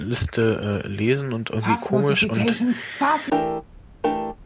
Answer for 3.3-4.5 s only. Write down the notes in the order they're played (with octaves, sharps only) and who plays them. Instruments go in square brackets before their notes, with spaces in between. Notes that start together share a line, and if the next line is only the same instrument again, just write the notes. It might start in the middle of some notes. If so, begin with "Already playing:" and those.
[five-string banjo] E3 A3 D4 G4 A#4
E3 A3 D4 G4 A#4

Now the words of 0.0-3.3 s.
Liste äh, lesen und irgendwie komisch und